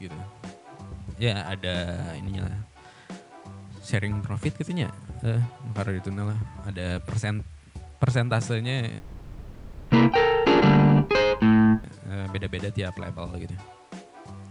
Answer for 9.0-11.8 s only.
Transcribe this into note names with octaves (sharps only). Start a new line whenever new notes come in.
C3 A#3 E4
A4 A#4 G5
C#4 D4 F4 G#4 A#4
D3 G3 A3 A#3 D4
G#4 C5
A2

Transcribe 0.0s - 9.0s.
gitu. Ya ada ininya sharing profit gitunya. Eh karena itu lah. Ada persen persentasenya